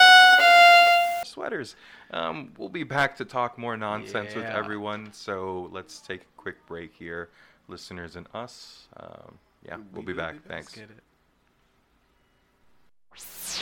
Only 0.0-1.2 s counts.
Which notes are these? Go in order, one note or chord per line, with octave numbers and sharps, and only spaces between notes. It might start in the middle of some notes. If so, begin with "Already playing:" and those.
Already playing: F#5
F5